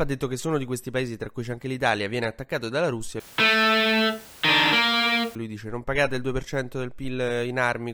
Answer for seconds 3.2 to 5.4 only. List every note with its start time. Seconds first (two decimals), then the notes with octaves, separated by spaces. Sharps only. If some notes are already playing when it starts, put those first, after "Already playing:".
3.40 A3
4.45 D#3 D4
4.73 A#3